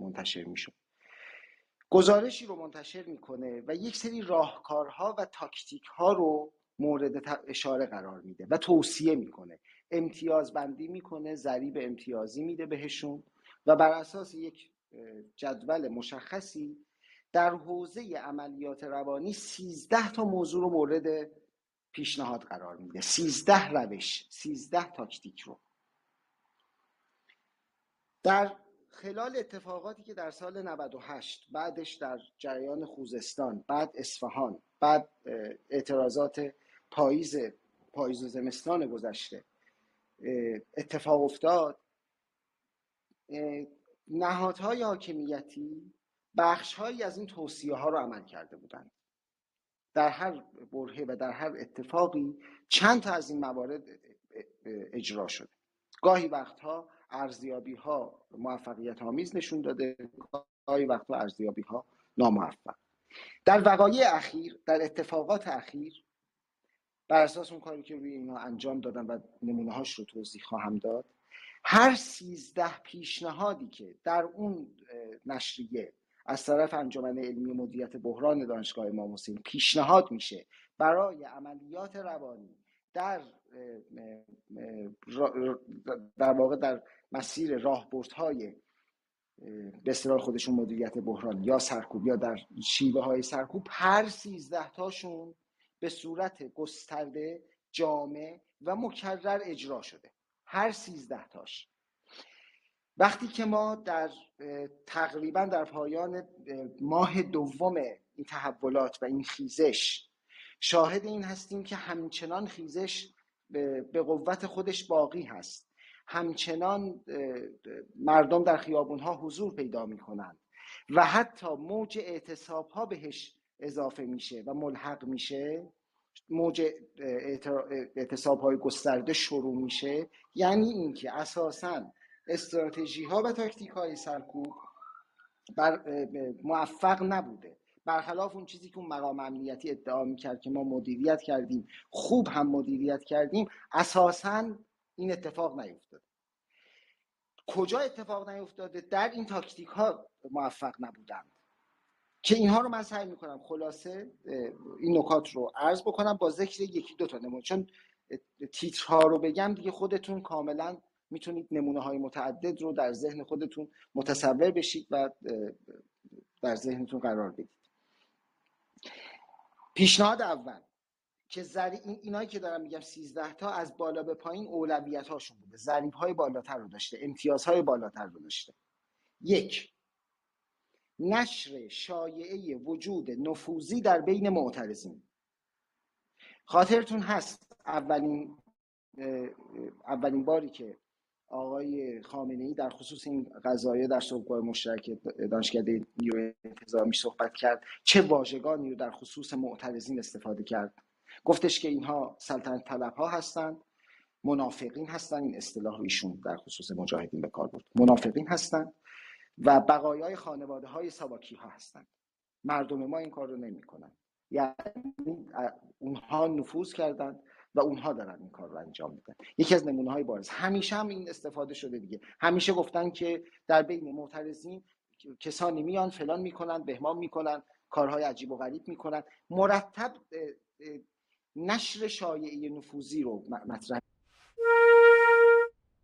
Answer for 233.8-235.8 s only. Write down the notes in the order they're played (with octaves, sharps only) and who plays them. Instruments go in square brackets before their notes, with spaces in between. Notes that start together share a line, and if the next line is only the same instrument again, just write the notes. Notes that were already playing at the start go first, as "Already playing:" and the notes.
[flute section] A#4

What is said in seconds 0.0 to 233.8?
منتشر می‌شد. گزارشی رو منتشر می‌کنه و یک سری راهکارها و تاکتیک ها رو مورد اشاره قرار میده و توصیه می‌کنه. امتیاز بندی می‌کنه ضریب امتیازی میده بهشون و بر اساس یک جدول مشخصی در حوزه عملیات روانی 13 تا موضوع رو مورد پیشنهاد قرار میده. 13 روش 13 تاکتیک رو. در خلال اتفاقاتی که در سال 98 بعدش در جریان خوزستان بعد اصفهان بعد اعتراضات پاییز پاییز و زمستان گذشته اتفاق افتاد نهادهای حاکمیتی بخشهایی از این توصیه ها رو عمل کرده بودند. در هر برهه و در هر اتفاقی چند تا از این موارد اجرا شده. گاهی وقتها ارزیابی ها موفقیت آمیز نشون داده. گاهی وقتها ارزیابی ها ناموفق. در وقایع اخیر در اتفاقات اخیر بر اساس اون کاری که روی اینا انجام دادن و نمونه هاش رو توضیح خواهم داد هر سیزده پیشنهادی که در اون نشریه از طرف انجمن علمی مدیریت بحران دانشگاه امام حسین پیشنهاد میشه برای عملیات روانی در در واقع در مسیر راهبردهای به اصطلاح خودشون مدیریت بحران یا سرکوب یا در شیوه های سرکوب هر سیزده تاشون به صورت گسترده جامع و مکرر اجرا شده. هر سیزده تاش. وقتی که ما در تقریبا در پایان ماه دوم این تحولات و این خیزش شاهد این هستیم که همچنان خیزش به قوت خودش باقی هست. همچنان مردم در خیابون ها حضور پیدا می کنند و حتی موج اعتصاب ها بهش اضافه میشه و ملحق میشه. موج اعتصاب های گسترده شروع میشه. یعنی اینکه اساسا استراتژی ها و تاکتیک های سرکوب بر موفق نبوده. برخلاف اون چیزی که اون مقام امنیتی ادعا می‌کرد که ما مدیریت کردیم خوب هم مدیریت کردیم اساسا این اتفاق نیفتاده. کجا اتفاق نیفتاده؟ در این تاکتیک ها موفق نبودند. که اینها رو من سعی می‌کنم خلاصه این نکات رو عرض بکنم با ذکر یکی دو تا نمونه. چون تیترها رو بگم دیگه خودتون کاملا می‌تونید نمونه های متعدد رو در ذهن خودتون متصور بشید و در ذهنتون قرار بدید. پیشنهاد اول که زری... این اینایی که دارم میگم 13 تا از بالا به پایین اولویت هاشون بوده. ضریب های بالاتر رو داشته امتیاز های بالاتر رو داشته. یک نشر شایعه وجود نفوذی در بین معترضین. خاطرتون هست اولین اولین باری که آقای خامنه ای در خصوص این قضایه در صبحگاه مشترک دانشکده نیو انتظامی صحبت کرد. چه واژگانی رو در خصوص معترضین استفاده کرد؟ گفتش که اینها سلطنت طلب ها هستند منافقین هستند این اصطلاح ایشون در خصوص مجاهدین به کار برد. منافقین هستند و بقایای خانواده های ساواکی ها هستند. مردم ما این کار رو نمی کنن. یعنی اونها نفوذ کردند و اونها دارن این کار رو انجام میدن. یکی از نمونه های بارز. همیشه هم این استفاده شده دیگه. همیشه گفتن که در بین معترضین کسانی میان فلان می‌کنن بهمان می‌کنن کارهای عجیب و غریب می‌کنن. مرتب نشر شایعه نفوذی رو مطرح